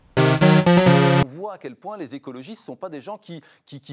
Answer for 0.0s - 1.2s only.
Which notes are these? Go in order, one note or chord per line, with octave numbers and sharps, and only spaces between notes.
C3 D#3
D#3 F#3
F3
F#3
C#3 F3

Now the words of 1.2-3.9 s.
voit à quel point les écologistes ne sont pas des gens qui, qui,